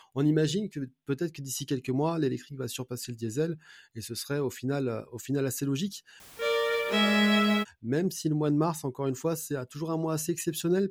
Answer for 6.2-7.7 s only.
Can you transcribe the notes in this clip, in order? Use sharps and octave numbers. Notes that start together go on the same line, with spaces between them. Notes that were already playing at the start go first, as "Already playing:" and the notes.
A#4 D5
G#3 E5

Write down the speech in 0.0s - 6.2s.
on imagine que peut-être que d'ici quelques mois, l'électrique va surpasser le diesel et ce serait au final, final assez logique.